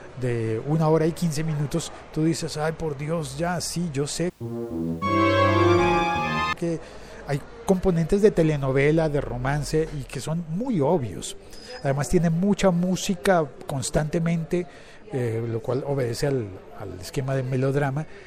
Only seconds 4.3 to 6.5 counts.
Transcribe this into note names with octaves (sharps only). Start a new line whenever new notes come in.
A#2
E2
G2 E4 C5 C#5 C#6
F3 D6
D1 G#5
D#2 A5 C6 D#6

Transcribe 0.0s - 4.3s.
de una hora y 15 minutos tú dices, ay por Dios, ya sí, yo sé